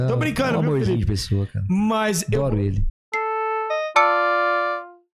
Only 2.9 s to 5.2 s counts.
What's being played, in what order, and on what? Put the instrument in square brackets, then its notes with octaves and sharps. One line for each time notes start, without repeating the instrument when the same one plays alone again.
[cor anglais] A4 [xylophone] C7
[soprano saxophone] D#5
[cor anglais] F4 [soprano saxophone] D5 [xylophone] A5 E6 C#7